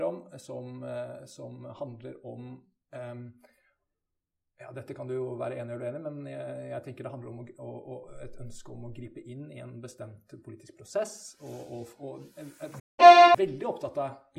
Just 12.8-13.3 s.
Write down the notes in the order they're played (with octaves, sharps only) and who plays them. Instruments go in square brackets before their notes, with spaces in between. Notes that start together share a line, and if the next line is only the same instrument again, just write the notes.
[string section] F4